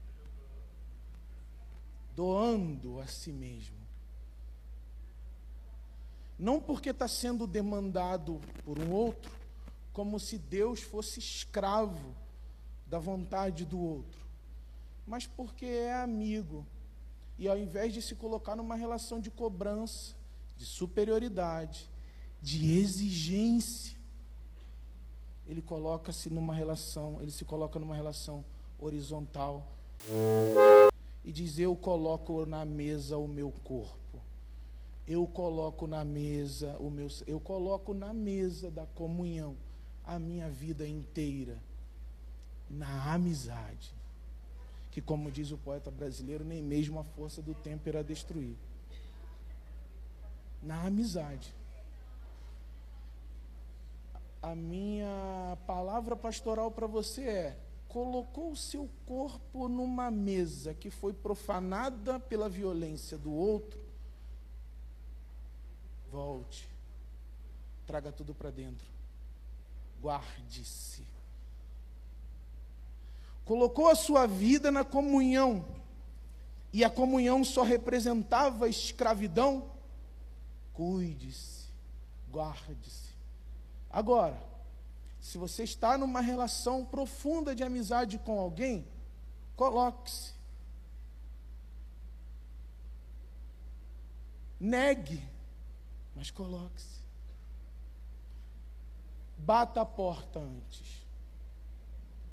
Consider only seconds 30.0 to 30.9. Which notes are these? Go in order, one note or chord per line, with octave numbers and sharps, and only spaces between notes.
A2
G#4 C5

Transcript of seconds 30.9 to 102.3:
e diz: Eu coloco na mesa o meu corpo. Eu coloco na mesa o meu, eu coloco na mesa da comunhão a minha vida inteira na amizade, que como diz o poeta brasileiro, nem mesmo a força do tempo irá destruir. Na amizade. A minha palavra pastoral para você é: colocou o seu corpo numa mesa que foi profanada pela violência do outro, Volte. Traga tudo para dentro. Guarde-se. Colocou a sua vida na comunhão. E a comunhão só representava escravidão. Cuide-se. Guarde-se. Agora, se você está numa relação profunda de amizade com alguém, coloque-se. Negue mas coloque-se. Bata a porta antes.